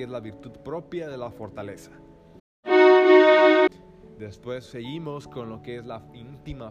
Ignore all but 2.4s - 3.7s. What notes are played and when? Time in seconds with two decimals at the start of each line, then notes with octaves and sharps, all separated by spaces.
2.67 D#4 F#4
3.05 D#4 F#4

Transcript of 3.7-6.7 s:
Después seguimos con lo que es la íntima